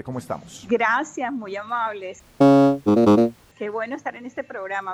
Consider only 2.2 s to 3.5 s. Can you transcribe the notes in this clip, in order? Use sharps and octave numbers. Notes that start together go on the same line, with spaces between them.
C#3
G#2
A#2
G#2
A#2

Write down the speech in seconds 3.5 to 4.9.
Qué bueno estar en este programa.